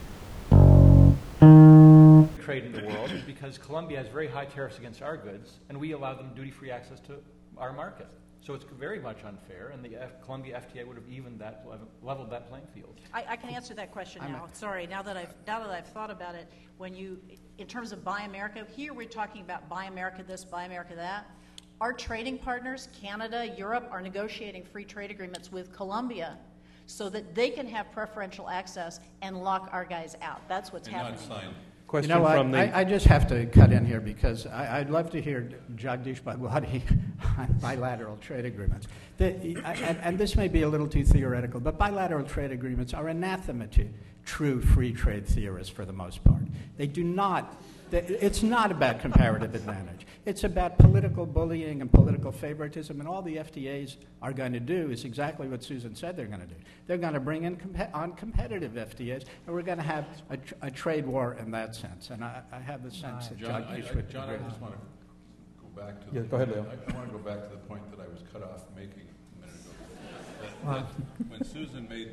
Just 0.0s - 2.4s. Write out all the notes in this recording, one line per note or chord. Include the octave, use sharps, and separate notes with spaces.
F#1
D#3